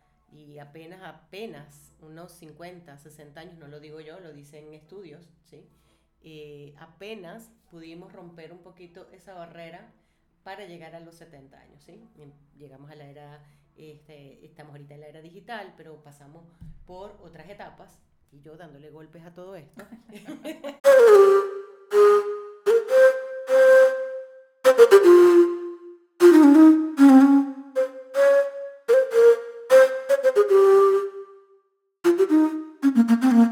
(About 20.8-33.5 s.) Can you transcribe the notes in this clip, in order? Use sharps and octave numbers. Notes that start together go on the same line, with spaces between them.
C#5
C5
A#4
G#4
G4
G#4
G#4
A#4
C5
C5
C5
A#4
G4
F4
F4
D#4
C#4
D#4
C#4
C4
C#4
C5
C#5
A#4
C5
A#4
C5
C#5
C5
G#4
G4
F4
G4
D#4
C#4
A#3
A#3
C4
A#3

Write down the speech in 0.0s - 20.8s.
Y apenas, apenas unos 50, 60 años, no lo digo yo, lo dicen estudios, ¿sí? Eh, apenas pudimos romper un poquito esa barrera para llegar a los 70 años, ¿sí? Llegamos a la era este, estamos ahorita en la era digital, pero pasamos por otras etapas y yo dándole golpes a todo esto,